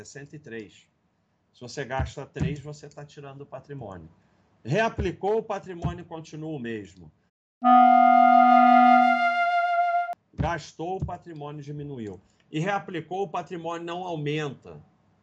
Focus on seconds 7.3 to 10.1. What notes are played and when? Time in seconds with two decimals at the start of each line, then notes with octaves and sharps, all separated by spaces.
7.64 B3 F5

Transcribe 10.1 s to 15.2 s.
gastou, o patrimônio diminuiu. E reaplicou, o patrimônio não aumenta,